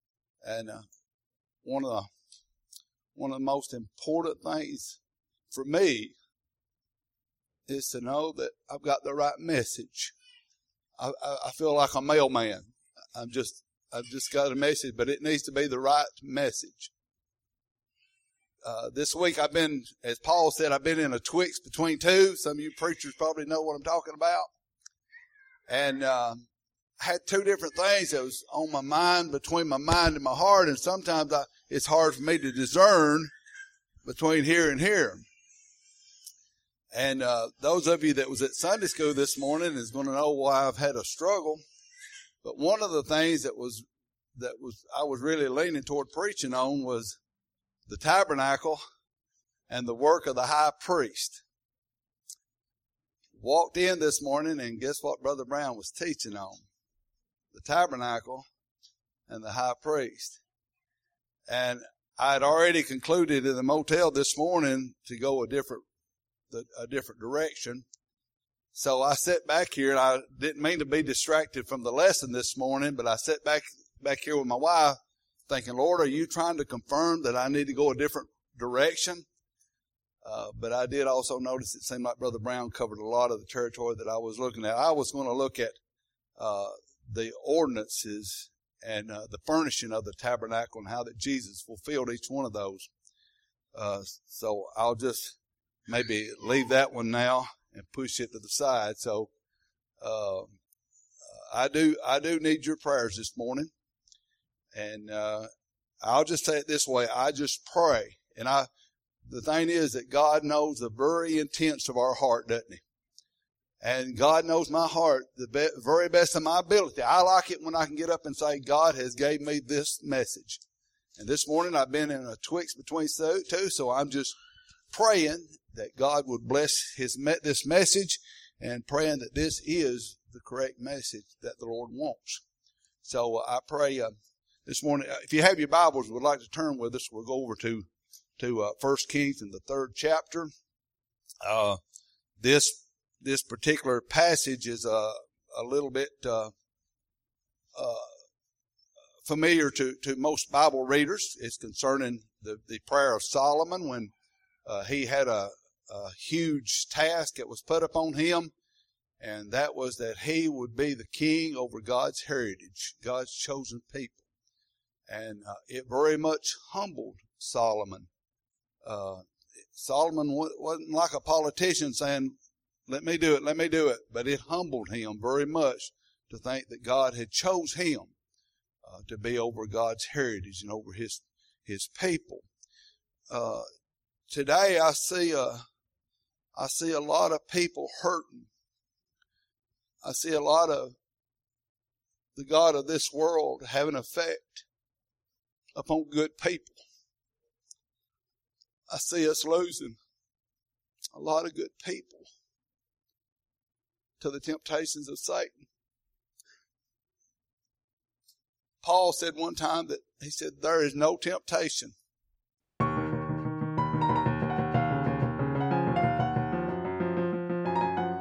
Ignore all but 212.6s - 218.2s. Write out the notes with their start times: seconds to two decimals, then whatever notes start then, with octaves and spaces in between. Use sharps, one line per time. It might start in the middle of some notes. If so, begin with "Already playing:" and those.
212.80 D#2 C#6
212.97 D#3
213.13 D#2
213.29 D#3
213.45 D#3
213.61 D#3
213.77 D#2 B5
213.93 D#3
214.01 A#5
214.09 D#2 B5
214.16 A#5
214.26 D#2
214.42 D#2
214.50 F#5
214.58 D#2
214.74 D#2 F5
214.91 C#3
215.06 D#2
215.22 D#2
215.39 C#3
215.55 C#3
215.60 F#5
215.71 F3 G#5
215.87 D#2
215.96 F5
216.03 D#2
216.19 D#2 F#5
216.36 D#2
216.52 F3
216.68 F#2
216.85 F#2
217.00 F3
217.17 F3
217.33 F3
217.49 F3
217.65 F#2 G#5
217.76 A#5
217.81 F#2 G#5
217.97 F3 F#5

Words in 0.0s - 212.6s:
And uh, one of the one of the most important things for me is to know that I've got the right message. I, I, I feel like a mailman. I'm just I've just got a message, but it needs to be the right message. Uh, this week I've been, as Paul said, I've been in a twix between two. Some of you preachers probably know what I'm talking about. And um, had two different things that was on my mind, between my mind and my heart, and sometimes I, it's hard for me to discern between here and here. And uh, those of you that was at Sunday school this morning is going to know why I've had a struggle. But one of the things that was that was I was really leaning toward preaching on was the tabernacle and the work of the high priest. Walked in this morning and guess what Brother Brown was teaching on? The tabernacle and the high priest. And I had already concluded in the motel this morning to go a different, a different direction. So I sat back here and I didn't mean to be distracted from the lesson this morning, but I sat back, back here with my wife thinking, Lord, are you trying to confirm that I need to go a different direction? Uh, but I did also notice it seemed like Brother Brown covered a lot of the territory that I was looking at. I was going to look at uh, the ordinances and uh, the furnishing of the tabernacle and how that Jesus fulfilled each one of those. Uh, so I'll just maybe leave that one now and push it to the side. So uh, I do I do need your prayers this morning, and uh, I'll just say it this way: I just pray, and I. The thing is that God knows the very intents of our heart, doesn't He? And God knows my heart the be- very best of my ability. I like it when I can get up and say, God has gave me this message. And this morning I've been in a twix between two, so I'm just praying that God would bless his this message and praying that this is the correct message that the Lord wants. So uh, I pray uh, this morning. Uh, if you have your Bibles, would like to turn with us. We'll go over to to uh, First Kings in the third chapter. Uh, this this particular passage is a, a little bit uh, uh, familiar to, to most Bible readers. It's concerning the, the prayer of Solomon when uh, he had a, a huge task that was put upon him, and that was that he would be the king over God's heritage, God's chosen people. And uh, it very much humbled Solomon. Uh, Solomon wasn't like a politician saying, let me do it. Let me do it. But it humbled him very much to think that God had chose him uh, to be over God's heritage and over his his people. Uh, today, I see a I see a lot of people hurting. I see a lot of the God of this world have an effect upon good people. I see us losing a lot of good people to the temptations of Satan. Paul said one time that he said, There is no temptation